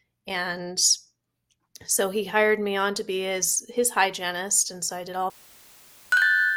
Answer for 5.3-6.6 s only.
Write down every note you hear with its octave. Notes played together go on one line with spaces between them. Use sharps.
F#6 G6 A6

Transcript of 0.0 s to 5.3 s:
and so he hired me on to be his his hygienist and so I did all